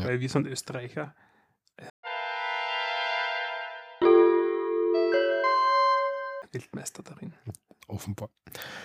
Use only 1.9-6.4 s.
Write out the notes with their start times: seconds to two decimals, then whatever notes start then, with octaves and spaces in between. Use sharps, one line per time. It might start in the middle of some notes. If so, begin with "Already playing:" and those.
2.06 A#4 B4 E5 F5 G5 A5
4.02 F4 G4 A4
4.94 E5
5.12 C#5 G6
5.44 C6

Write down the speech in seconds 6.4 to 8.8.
Weltmeister darin. Offenbar.